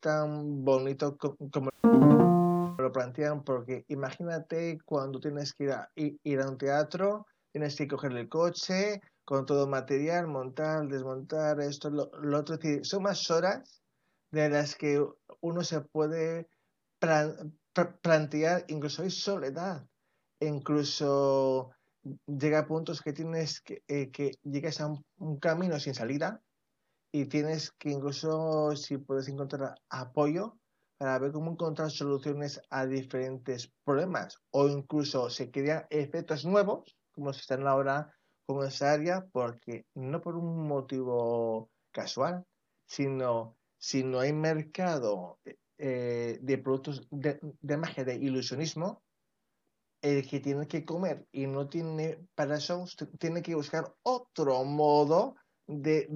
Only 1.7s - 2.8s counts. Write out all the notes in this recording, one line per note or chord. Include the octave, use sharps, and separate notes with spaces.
A#3
C3
D3
A#3
F3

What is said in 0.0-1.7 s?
tan bonito como